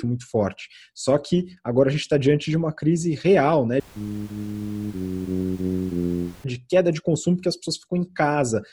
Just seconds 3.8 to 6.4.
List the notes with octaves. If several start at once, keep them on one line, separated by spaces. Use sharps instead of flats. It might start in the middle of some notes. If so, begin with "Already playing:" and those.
G#2
G#2
F#2
F#2
F#2
F2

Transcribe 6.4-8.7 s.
De queda de consumo, porque as pessoas ficam em casa,